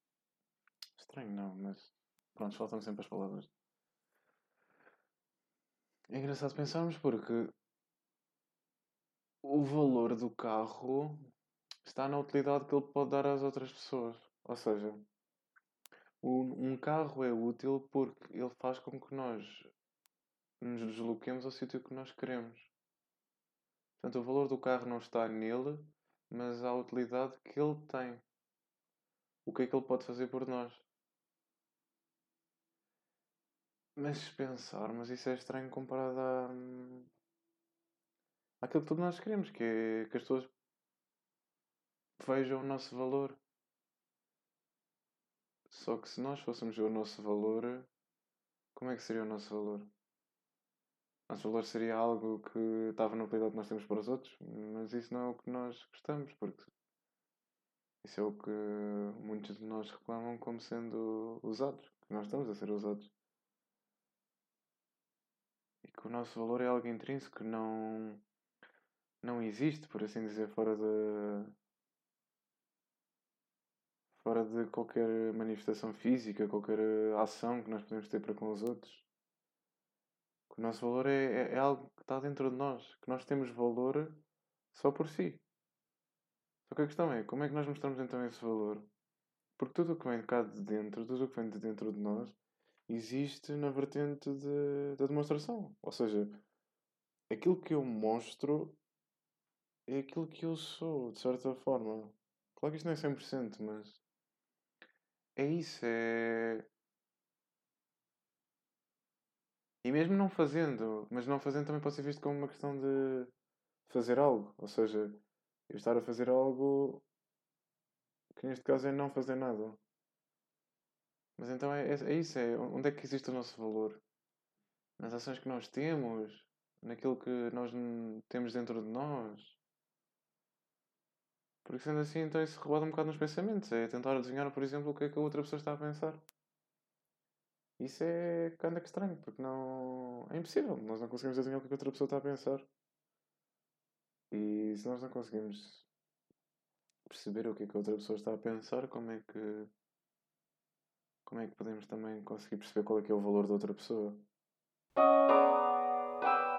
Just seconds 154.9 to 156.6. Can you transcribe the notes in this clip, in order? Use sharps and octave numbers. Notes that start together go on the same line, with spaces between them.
C#4 D#5 F#5
B3 G#4 D5 A#5
B4 F#5 G5 E6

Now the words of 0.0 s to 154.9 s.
Estranho não, mas. Pronto, faltam sempre as palavras. É engraçado pensarmos porque o valor do carro está na utilidade que ele pode dar às outras pessoas. Ou seja, um carro é útil porque ele faz com que nós nos desloquemos ao sítio que nós queremos. Portanto, o valor do carro não está nele, mas à utilidade que ele tem. O que é que ele pode fazer por nós? Mas se pensarmos, isso é estranho comparado a, hum, àquilo que todos nós queremos, que é que as pessoas vejam o nosso valor. Só que se nós fôssemos o nosso valor, como é que seria o nosso valor? Nosso valor seria algo que estava no cuidado que nós temos para os outros, mas isso não é o que nós gostamos, porque isso é o que muitos de nós reclamam como sendo usados, que nós estamos a ser usados. E que o nosso valor é algo intrínseco, não, não existe, por assim dizer, fora de. fora de qualquer manifestação física, qualquer ação que nós podemos ter para com os outros. Que o nosso valor é, é, é algo que está dentro de nós, que nós temos valor só por si. Só que a questão é, como é que nós mostramos então esse valor? Porque tudo o que vem cá de dentro, tudo o que vem de dentro de nós, existe na vertente de, da demonstração. Ou seja, aquilo que eu mostro é aquilo que eu sou, de certa forma. Claro que isto não é 100%, mas é isso, é. E mesmo não fazendo, mas não fazendo também pode ser visto como uma questão de fazer algo. Ou seja, eu estar a fazer algo que neste caso é não fazer nada. Mas então é, é, é isso, é onde é que existe o nosso valor? Nas ações que nós temos, naquilo que nós temos dentro de nós. Porque sendo assim, então isso rebota um bocado nos pensamentos. É tentar adivinhar, por exemplo, o que é que a outra pessoa está a pensar. Isso é que estranho, porque não. É impossível. Nós não conseguimos adivinhar o que, é que a outra pessoa está a pensar. E se nós não conseguimos perceber o que é que a outra pessoa está a pensar, como é que. Como é que podemos também conseguir perceber qual é que é o valor da outra pessoa?